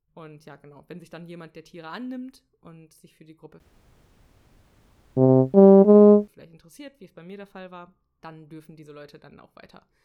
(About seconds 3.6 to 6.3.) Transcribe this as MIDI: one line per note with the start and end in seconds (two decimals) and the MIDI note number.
5.17 5.41 48
5.54 5.82 55
5.85 6.16 56